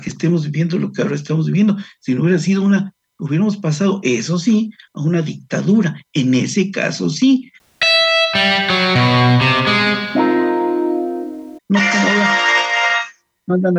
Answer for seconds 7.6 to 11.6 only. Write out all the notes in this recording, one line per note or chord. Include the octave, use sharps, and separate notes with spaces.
E5
G3
F#3
B2
C3
G#3
C4 D#4 F4 A#4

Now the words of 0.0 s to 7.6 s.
que estemos viviendo lo que ahora estamos viviendo, si no hubiera sido una, hubiéramos pasado, eso sí, a una dictadura, en ese caso sí,